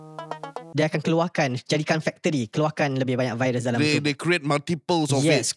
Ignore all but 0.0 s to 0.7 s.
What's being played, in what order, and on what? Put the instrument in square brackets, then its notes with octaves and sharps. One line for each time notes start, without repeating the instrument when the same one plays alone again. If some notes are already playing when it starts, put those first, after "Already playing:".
Already playing: [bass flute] D#3
[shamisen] E4
D#4
C#4
[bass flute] E3 [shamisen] B3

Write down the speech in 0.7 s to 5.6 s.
Dia akan keluarkan, jadikan factory, keluarkan lebih banyak virus dalam They tu. they create multiples of yes, it.